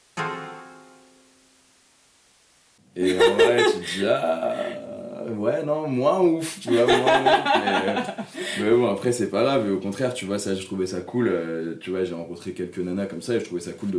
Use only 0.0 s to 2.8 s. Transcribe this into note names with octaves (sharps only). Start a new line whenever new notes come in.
C4 F4 F#4 G#4 A4